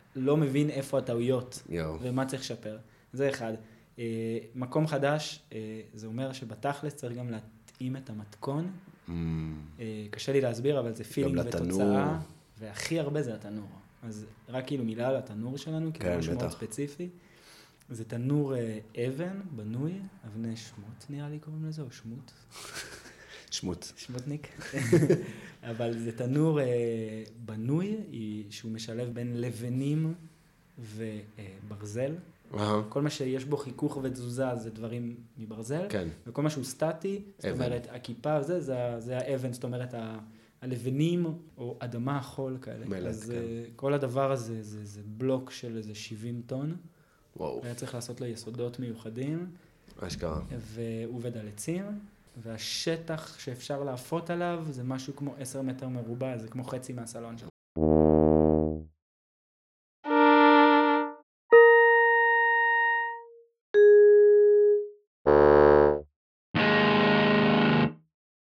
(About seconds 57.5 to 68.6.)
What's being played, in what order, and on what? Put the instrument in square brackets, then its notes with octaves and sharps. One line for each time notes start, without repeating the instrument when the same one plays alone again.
[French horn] D#2
[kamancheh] D4 A#4
[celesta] A#4 [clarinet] A#5
[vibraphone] G#4
[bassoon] D2
[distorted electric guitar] D#2 G#3